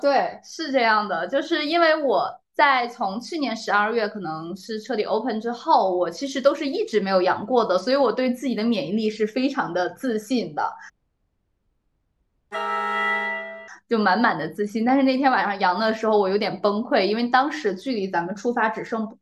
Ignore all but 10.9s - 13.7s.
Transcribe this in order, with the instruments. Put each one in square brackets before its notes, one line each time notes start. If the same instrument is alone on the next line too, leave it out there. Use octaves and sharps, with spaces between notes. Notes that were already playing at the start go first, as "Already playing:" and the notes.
[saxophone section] G#3 G4 A#4 E5